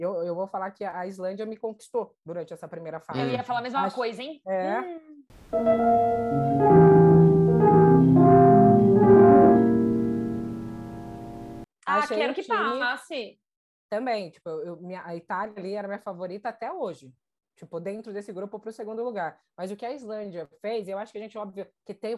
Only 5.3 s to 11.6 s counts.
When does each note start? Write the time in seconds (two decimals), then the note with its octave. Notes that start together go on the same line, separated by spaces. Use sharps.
5.53 A#3 E5
5.66 E5
5.73 A#3
5.79 F5
5.92 A#3
6.11 A#3
6.31 C#3
6.50 C#3
6.60 G#4
6.70 E3 G4
6.89 E3
7.08 E3
7.28 E3
7.47 A#3
7.60 G#4
7.67 E3
7.73 G4
7.86 C3
8.06 C3
8.16 F4
8.25 C3 G4
8.45 G#3
8.64 A#2
8.83 G3
8.95 G#4
9.03 A#2 G4
9.16 F4
9.23 A#2
9.29 C#4
9.42 A#3 E4